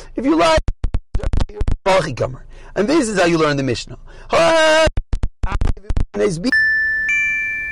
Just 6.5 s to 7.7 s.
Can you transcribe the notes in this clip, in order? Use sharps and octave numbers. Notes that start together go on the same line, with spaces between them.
A6
D7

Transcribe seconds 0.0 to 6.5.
If you like, and this is how you learn the Mishnah.